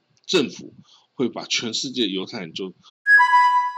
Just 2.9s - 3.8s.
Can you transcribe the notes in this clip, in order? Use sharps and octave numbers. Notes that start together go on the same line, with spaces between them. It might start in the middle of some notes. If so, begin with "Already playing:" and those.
G#6
B5
B5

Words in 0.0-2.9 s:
政府会把全世界犹太人就